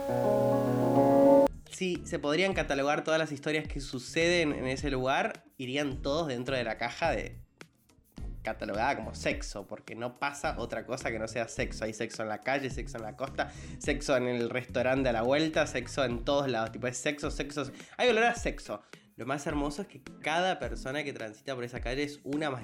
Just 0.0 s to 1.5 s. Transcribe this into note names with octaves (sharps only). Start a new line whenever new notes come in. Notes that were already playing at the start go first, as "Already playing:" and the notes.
Already playing: C#4
B2
G#3
B2
C#4
B2
F3
C#3
A#3
D4